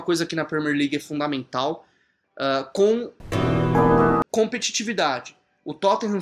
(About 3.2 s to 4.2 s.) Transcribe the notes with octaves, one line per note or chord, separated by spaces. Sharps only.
D#1 E2 B2 E3
F1 B3 D4 E4 A#4 G#5
F#4 A4 D#5